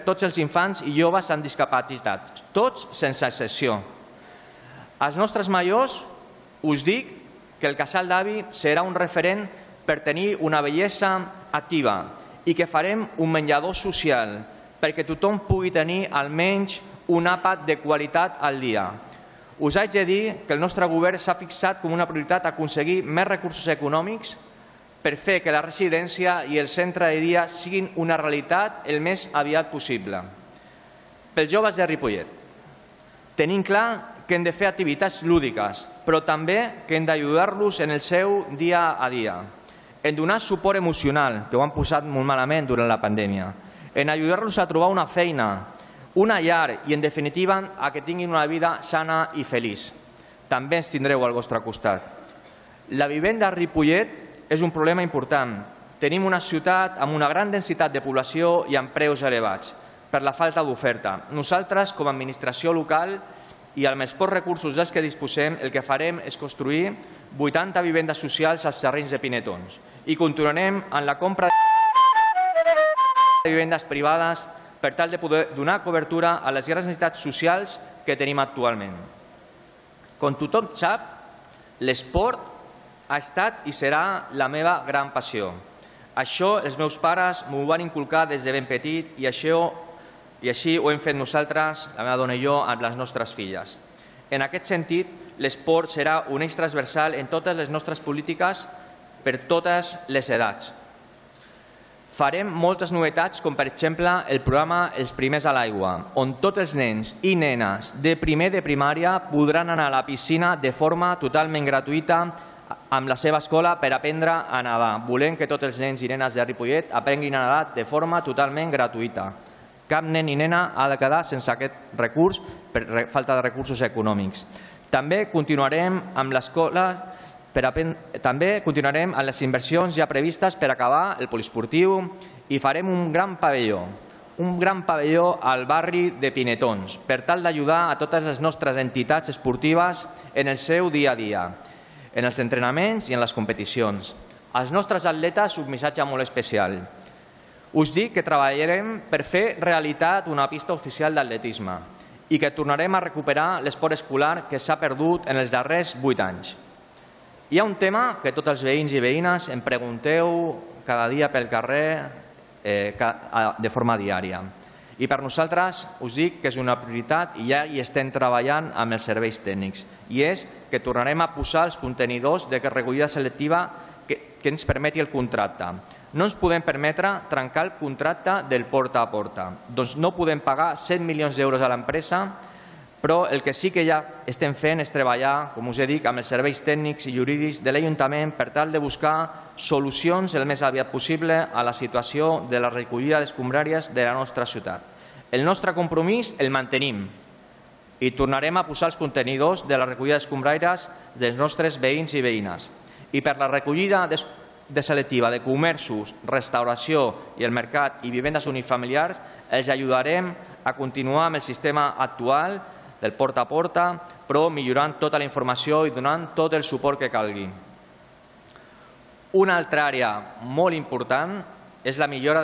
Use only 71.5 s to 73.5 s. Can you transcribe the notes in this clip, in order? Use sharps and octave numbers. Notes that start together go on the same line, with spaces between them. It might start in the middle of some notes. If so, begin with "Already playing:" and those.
Already playing: A5
C6
A5
F#5
E5
E5
D#5
C6
C6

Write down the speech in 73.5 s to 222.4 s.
de vivendes privades per tal de poder donar cobertura a les grans necessitats socials que tenim actualment. Com tothom sap, l'esport ha estat i serà la meva gran passió. Això els meus pares m'ho van inculcar des de ben petit i, això, i així ho hem fet nosaltres, la meva dona i jo, amb les nostres filles. En aquest sentit, l'esport serà un eix transversal en totes les nostres polítiques per totes les edats. Farem moltes novetats, com per exemple el programa Els primers a l'aigua, on tots els nens i nenes de primer de primària podran anar a la piscina de forma totalment gratuïta amb la seva escola per aprendre a nedar. Volem que tots els nens i nenes de Ripollet aprenguin a nedar de forma totalment gratuïta. Cap nen i nena ha de quedar sense aquest recurs per falta de recursos econòmics. També continuarem amb l'escola per també continuarem amb les inversions ja previstes per acabar el poliesportiu i farem un gran pavelló, un gran pavelló al barri de Pinetons per tal d'ajudar a totes les nostres entitats esportives en el seu dia a dia, en els entrenaments i en les competicions. Als nostres atletes un missatge molt especial. Us dic que treballarem per fer realitat una pista oficial d'atletisme i que tornarem a recuperar l'esport escolar que s'ha perdut en els darrers vuit anys. Hi ha un tema que tots els veïns i veïnes em pregunteu cada dia pel carrer eh, de forma diària. I per nosaltres us dic que és una prioritat i ja hi estem treballant amb els serveis tècnics. I és que tornarem a posar els contenidors de recollida selectiva que, que ens permeti el contracte no ens podem permetre trencar el contracte del porta a porta. Doncs no podem pagar 100 milions d'euros a l'empresa, però el que sí que ja estem fent és treballar, com us he dit, amb els serveis tècnics i jurídics de l'Ajuntament per tal de buscar solucions el més aviat possible a la situació de la recollida d'escombràries de la nostra ciutat. El nostre compromís el mantenim i tornarem a posar els contenidors de la recollida d'escombraires dels nostres veïns i veïnes. I per la recollida de selectiva de comerços, restauració i el mercat i vivendes unifamiliars, els ajudarem a continuar amb el sistema actual del porta a porta, però millorant tota la informació i donant tot el suport que calgui. Una altra àrea molt important és la millora